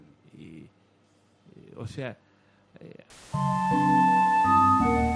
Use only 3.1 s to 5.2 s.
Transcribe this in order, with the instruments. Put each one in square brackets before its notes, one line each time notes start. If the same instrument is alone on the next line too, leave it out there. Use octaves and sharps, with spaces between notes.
[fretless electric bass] C#3 [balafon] F#3 [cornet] A5 [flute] C6
[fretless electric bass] F#3 C4 [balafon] D4 B4
[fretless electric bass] G2 [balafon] C4 E4 [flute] D#6
[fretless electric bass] D#1 A#3 C#4 [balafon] A#4 D#5 [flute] F#5